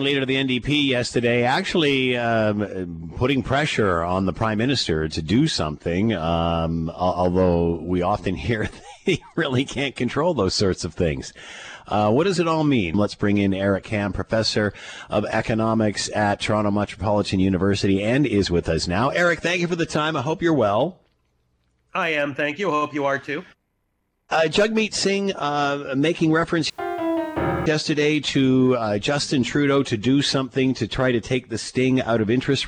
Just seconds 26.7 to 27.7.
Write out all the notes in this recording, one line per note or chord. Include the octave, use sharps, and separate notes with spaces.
F4 G4
E4
D#4
E1 D#2 C#3 F3 D#4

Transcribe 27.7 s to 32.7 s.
yesterday to uh, Justin Trudeau to do something to try to take the sting out of interest